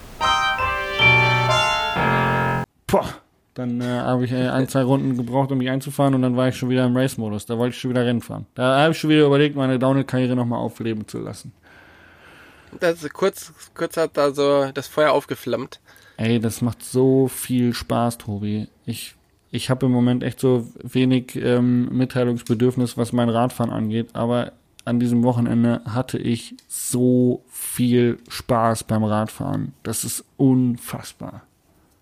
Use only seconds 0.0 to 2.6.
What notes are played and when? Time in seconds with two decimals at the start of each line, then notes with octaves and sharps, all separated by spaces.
0.21 D#5 G5 A#5 C6 E6
0.58 G4 C5 D5 E7
0.99 B1 A4 D7 G7
1.49 G#3 D#5 F5 C6
1.96 F1 A#3